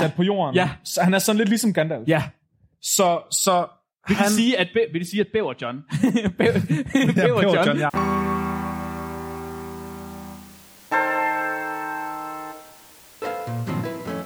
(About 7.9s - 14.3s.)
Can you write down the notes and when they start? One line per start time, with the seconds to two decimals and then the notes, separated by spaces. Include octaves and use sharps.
7.93 E2 G3 C#6
10.91 D#3 A4 A#4 C5
13.22 A4 B4 C5 D#5 F5
13.47 A#2
13.67 G2 A#2 D#3 F3 F#3 C4
13.83 E4 B4
14.05 F2 A3 C#4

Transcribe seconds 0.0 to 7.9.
sat på jorden. Ja. Så han er sådan lidt ligesom Gandalf. Ja. Så, så Vil han, det sige, at, vil det sige, at Bæver John, Bæver, Bæver Bæver John, John, ja.